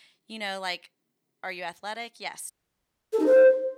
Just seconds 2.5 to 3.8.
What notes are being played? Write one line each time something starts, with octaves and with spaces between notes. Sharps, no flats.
A4
D#4
C5